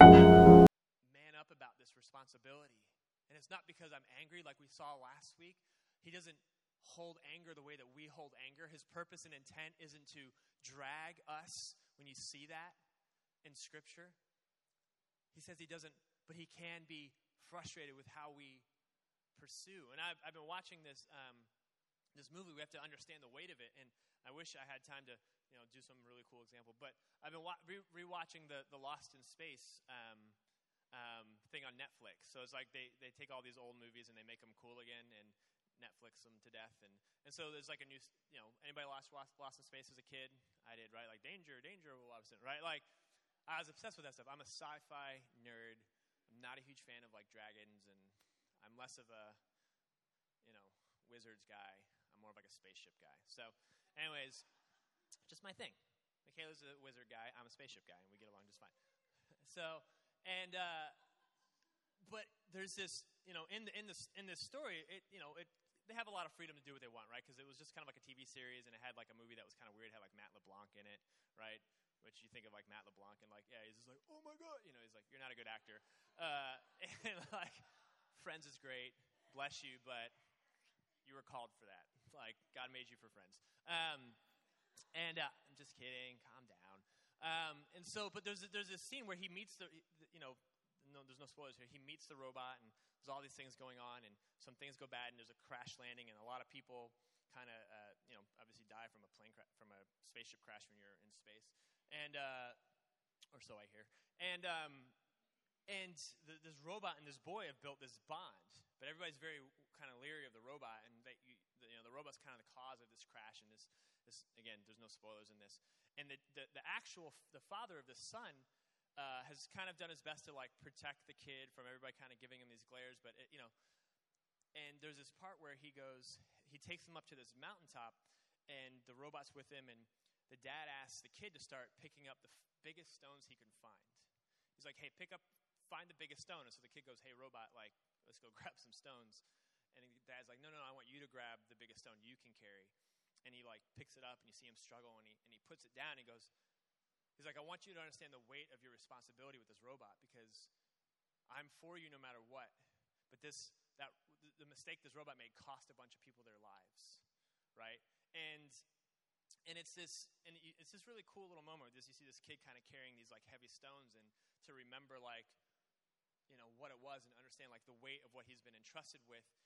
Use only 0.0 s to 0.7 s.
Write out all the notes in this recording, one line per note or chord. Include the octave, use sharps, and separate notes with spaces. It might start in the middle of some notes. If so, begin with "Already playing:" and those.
F#2 F3 G#3 F#5
F3 G#3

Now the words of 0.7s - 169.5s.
man up about this responsibility. And it's not because I'm angry like we saw last week. He doesn't hold anger the way that we hold anger. His purpose and intent isn't to drag us when you see that in Scripture. He says he doesn't, but he can be frustrated with how we pursue. And I've, I've been watching this, um, this movie. We have to understand the weight of it. And I wish I had time to you know, do some really cool example. But I've been wa- re- rewatching the, the Lost in Space um, um, thing on Netflix. So it's like they, they take all these old movies and they make them cool again. And Netflix them to death. And, and so there's like a new, you know, anybody lost, lost, lost in space as a kid? I did, right? Like danger, danger, right? Like I was obsessed with that stuff. I'm a sci-fi nerd. I'm not a huge fan of like dragons, and I'm less of a, you know, wizards guy. I'm more of like a spaceship guy. So, anyways, just my thing. Michaela's a wizard guy. I'm a spaceship guy, and we get along just fine. so, and uh, but there's this, you know, in the, in this in this story, it you know it they have a lot of freedom to do what they want, right? Because it was just kind of like a TV series, and it had like a movie that was kind of weird. It had like Matt LeBlanc in it, right? Which you think of like Matt LeBlanc, and like, yeah, he's just like, oh my god, you know, he's like, you're not a good actor. Uh, and like, Friends is great, bless you, but you were called for that. Like, God made you for Friends. Um, and uh, I'm just kidding. Calm down. Um, and so, but there's there's this scene where he meets the, you know, no, there's no spoilers here. He meets the robot, and there's all these things going on, and some things go bad, and there's a crash landing, and a lot of people kind of, uh, you know, obviously die from a plane cra- from a spaceship crash when you're in space, and uh, or so I hear. And um, and the, this robot and this boy have built this bond, but everybody's very kind of leery of the robot, and they, you, the, you know, the robot's kind of the cause of this crash, and this, this again, there's no spoilers in this, and the, the, the actual the father of the son uh, has kind of done his best to like protect the kid from everybody kind of giving him these glares. But it, you know, and there's this part where he goes, he takes him up to this mountaintop, and the robot's with him, and the dad asks the kid to start picking up the f- biggest stones he can find. He's like, "Hey, pick up, find the biggest stone." And so the kid goes, "Hey, robot, like, let's go grab some stones." And dad's like, "No, no, no I want you to grab the biggest stone you can carry." And he like picks it up, and you see him struggle, and he and he puts it down. And he goes, He's like, I want you to understand the weight of your responsibility with this robot because I'm for you no matter what. But this, that, the mistake this robot made cost a bunch of people their lives, right? And and it's this and it's this really cool little moment where this you see this kid kind of carrying these like heavy stones and to remember like you know what it was and understand like the weight of what he's been entrusted with